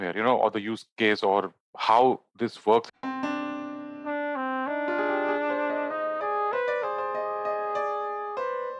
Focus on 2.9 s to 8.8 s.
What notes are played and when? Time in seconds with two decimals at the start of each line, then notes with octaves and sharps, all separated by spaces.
3.03 C4
3.23 D4
4.05 D4
4.36 C4
4.67 D4 D#4
4.88 F4
4.98 G#4
5.09 G4
5.28 G#4
5.50 C5
5.70 D#5
5.90 D#4 D#5
6.21 G#4 D5
6.52 B4 C5
6.68 D5
6.83 G#4 C5
6.98 C5
7.15 D#5
7.45 D#5
7.75 D5
8.37 B4 C5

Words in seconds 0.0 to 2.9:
here, you know, or the use case or how this works